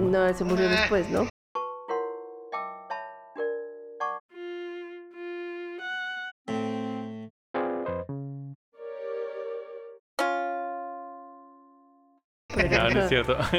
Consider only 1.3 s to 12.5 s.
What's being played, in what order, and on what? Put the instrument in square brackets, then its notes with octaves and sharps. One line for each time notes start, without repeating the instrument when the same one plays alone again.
[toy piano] F#4 B4 A5 C#6
E4 F4 A#4 C#5 F#5 C6
D#5 E5 G5 A5 D6 E6
C#5 E5 A5 B5
D4 F#4 A#4 D5
D5 F#5 A5 C#6 D6
[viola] F4
F4
F#5
[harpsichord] A2 [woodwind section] C4
[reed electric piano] C4 F4 G#4 B4 D5
F2 B4 C5 D#5
C#3
[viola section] G4 A#4 C#5 D5
[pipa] C#4 F4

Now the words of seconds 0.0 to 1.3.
No, se murió después, ¿no?